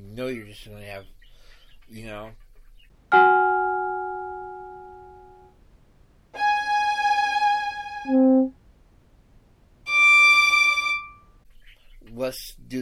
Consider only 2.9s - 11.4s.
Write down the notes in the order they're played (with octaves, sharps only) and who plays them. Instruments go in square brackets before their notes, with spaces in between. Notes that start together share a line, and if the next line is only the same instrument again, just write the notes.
[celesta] F#4 F#5 G#5 F6
[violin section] G#5
[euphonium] C4
[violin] D6 D7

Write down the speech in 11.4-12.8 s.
let's do